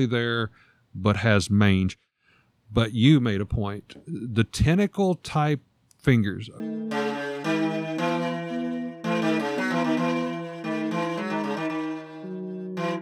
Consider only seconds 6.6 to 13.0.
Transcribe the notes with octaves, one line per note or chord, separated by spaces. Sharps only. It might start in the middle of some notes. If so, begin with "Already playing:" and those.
Already playing: D#3 A3
C#3
D#3 G#3
E3 B3
B3
E3 A3
D#3
C#3
F#3 B3
E3
D#3
E3
D#3 A3
E3
F#3 G#3
D#3
C#3
D#3
D#3
F#3
E3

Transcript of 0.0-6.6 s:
there but has mange. But you made a point. The tentacle type fingers,